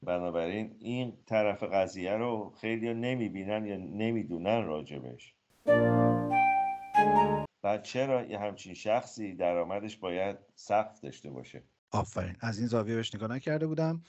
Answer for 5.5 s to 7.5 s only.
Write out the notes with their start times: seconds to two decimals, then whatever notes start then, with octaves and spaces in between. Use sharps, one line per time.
5.67 A#1 A#2 F3 A#3 D4 D5
6.31 G5
6.95 D2 D3 G#3 G#5
7.16 A#5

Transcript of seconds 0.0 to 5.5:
بنابراین این طرف قضیه رو خیلی نمی‌بینن یا نمی‌دونن راجبش.